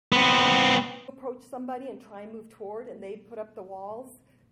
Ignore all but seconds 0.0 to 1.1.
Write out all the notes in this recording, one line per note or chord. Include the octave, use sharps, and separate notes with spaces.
B3 C4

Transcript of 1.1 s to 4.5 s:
approach somebody and try and move toward and they put up the walls,